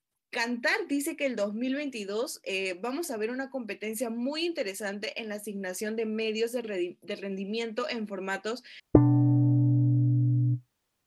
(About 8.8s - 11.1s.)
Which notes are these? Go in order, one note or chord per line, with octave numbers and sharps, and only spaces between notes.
B2 D4